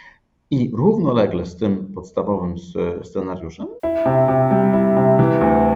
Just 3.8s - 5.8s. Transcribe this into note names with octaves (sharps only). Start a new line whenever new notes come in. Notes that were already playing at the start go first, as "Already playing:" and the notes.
E4
C3
C3
G3
E4
C3
E3
D2